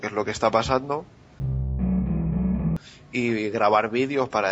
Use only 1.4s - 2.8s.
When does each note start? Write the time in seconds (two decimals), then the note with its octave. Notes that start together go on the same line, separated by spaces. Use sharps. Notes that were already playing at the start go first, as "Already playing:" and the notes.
Already playing: C2 C3
1.79 F#3 A3
2.06 E3 G#3
2.32 F#3 A3
2.55 A3
2.59 E3 G#3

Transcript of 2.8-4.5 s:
y grabar vídeos para